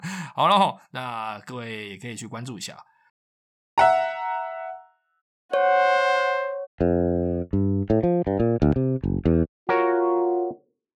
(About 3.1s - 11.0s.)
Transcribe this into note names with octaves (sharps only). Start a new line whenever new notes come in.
E5 F#5 A#5
C5 C#5 F#5
F2
G2
A2
F3
G2
A#2
D2
C3
F#1
E2
F4 F#4 A#4 C#5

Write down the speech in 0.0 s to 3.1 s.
好了哈，那各位也可以去关注一下。